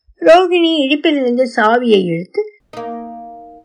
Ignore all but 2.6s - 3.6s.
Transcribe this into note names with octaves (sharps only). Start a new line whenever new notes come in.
A#3 D#4